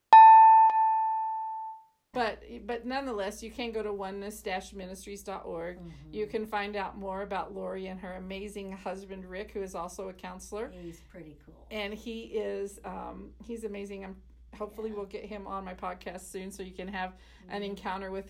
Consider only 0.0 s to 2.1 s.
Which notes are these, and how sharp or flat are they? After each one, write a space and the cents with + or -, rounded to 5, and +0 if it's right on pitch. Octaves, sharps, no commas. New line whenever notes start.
A5 +15
A5 +5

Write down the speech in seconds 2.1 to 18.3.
But but nonetheless, you can go to oneness-ministries.org. Mm-hmm. You can find out more about Lori and her amazing husband Rick, who is also a counselor, He's pretty cool. and he is um, he's amazing. I'm hopefully we'll get him on my podcast soon, so you can have an encounter with